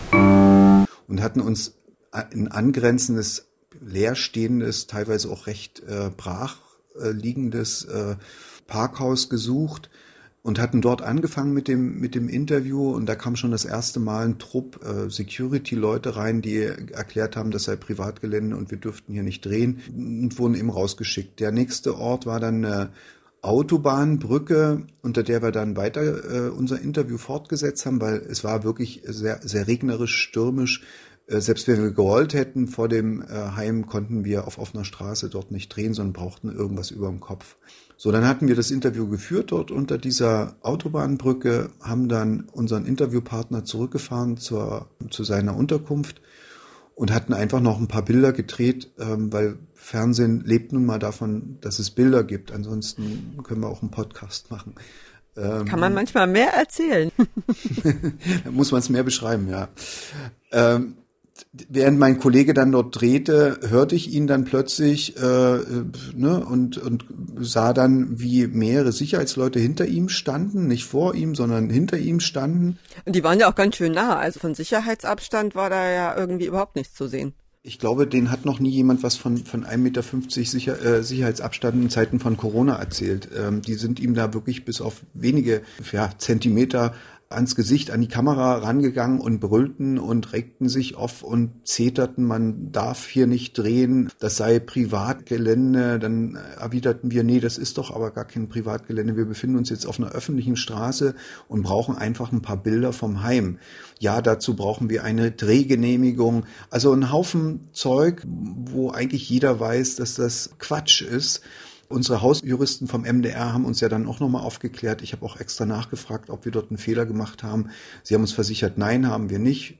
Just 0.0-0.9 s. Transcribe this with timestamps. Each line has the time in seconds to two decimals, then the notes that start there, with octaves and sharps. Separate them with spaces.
0.13 G2 E4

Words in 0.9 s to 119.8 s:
und hatten uns ein angrenzendes, leerstehendes, teilweise auch recht äh, brach äh, liegendes äh, Parkhaus gesucht und hatten dort angefangen mit dem mit dem Interview und da kam schon das erste Mal ein Trupp äh, Security-Leute rein, die erklärt haben, das sei Privatgelände und wir dürften hier nicht drehen und wurden eben rausgeschickt. Der nächste Ort war dann eine Autobahnbrücke, unter der wir dann weiter äh, unser Interview fortgesetzt haben, weil es war wirklich sehr sehr regnerisch, stürmisch. Äh, Selbst wenn wir gerollt hätten vor dem äh, Heim, konnten wir auf offener Straße dort nicht drehen, sondern brauchten irgendwas über dem Kopf. So, dann hatten wir das Interview geführt dort unter dieser Autobahnbrücke, haben dann unseren Interviewpartner zurückgefahren zur, zu seiner Unterkunft und hatten einfach noch ein paar Bilder gedreht, ähm, weil Fernsehen lebt nun mal davon, dass es Bilder gibt. Ansonsten können wir auch einen Podcast machen. Ähm, Kann man manchmal mehr erzählen. da muss man es mehr beschreiben, ja. Ähm, während mein Kollege dann dort drehte, hörte ich ihn dann plötzlich äh, ne, und, und sah dann, wie mehrere Sicherheitsleute hinter ihm standen, nicht vor ihm, sondern hinter ihm standen. Und die waren ja auch ganz schön nah. Also von Sicherheitsabstand war da ja irgendwie überhaupt nichts zu sehen. Ich glaube, den hat noch nie jemand was von, von 1,50 Meter Sicher, äh, Sicherheitsabstand in Zeiten von Corona erzählt. Ähm, die sind ihm da wirklich bis auf wenige ja, Zentimeter ans Gesicht, an die Kamera rangegangen und brüllten und regten sich auf und zeterten, man darf hier nicht drehen, das sei Privatgelände. Dann erwiderten wir, nee, das ist doch aber gar kein Privatgelände. Wir befinden uns jetzt auf einer öffentlichen Straße und brauchen einfach ein paar Bilder vom Heim. Ja, dazu brauchen wir eine Drehgenehmigung. Also ein Haufen Zeug, wo eigentlich jeder weiß, dass das Quatsch ist. Unsere Hausjuristen vom MDR haben uns ja dann auch nochmal aufgeklärt. Ich habe auch extra nachgefragt, ob wir dort einen Fehler gemacht haben. Sie haben uns versichert, nein, haben wir nicht.